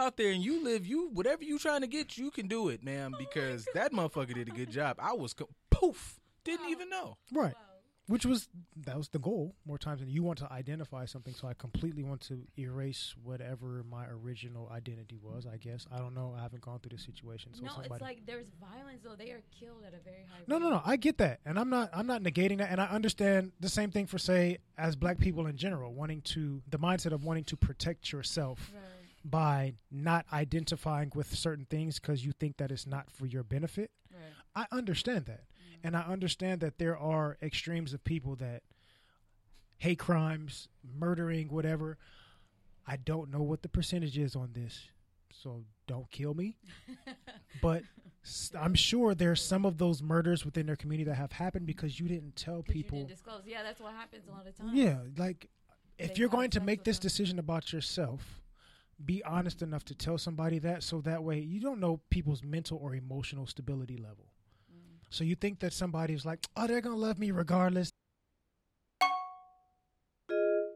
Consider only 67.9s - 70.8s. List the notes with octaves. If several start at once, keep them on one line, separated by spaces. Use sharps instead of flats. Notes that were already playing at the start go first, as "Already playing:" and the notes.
F#5 C#6
F4 G#4 D#5